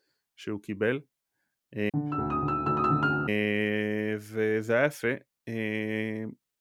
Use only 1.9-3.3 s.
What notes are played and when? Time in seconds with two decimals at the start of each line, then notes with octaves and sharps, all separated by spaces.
1.94 D3
2.12 E6
2.18 D2
2.30 D#6
2.42 D2
2.48 E6
2.66 D2 E6
2.77 D#6
2.84 E6
2.90 D3
3.03 F6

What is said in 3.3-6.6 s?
וזה היה יפה. Uh,